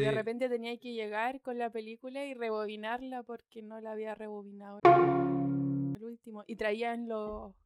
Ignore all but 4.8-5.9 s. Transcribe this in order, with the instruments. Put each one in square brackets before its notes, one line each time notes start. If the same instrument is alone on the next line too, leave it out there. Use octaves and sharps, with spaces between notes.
[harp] C#2 C#3 F3 [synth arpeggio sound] F4